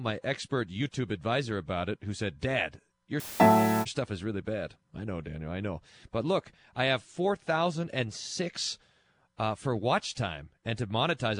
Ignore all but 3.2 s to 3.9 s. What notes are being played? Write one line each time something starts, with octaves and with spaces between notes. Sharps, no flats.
A2 F#3 A3 E5 A5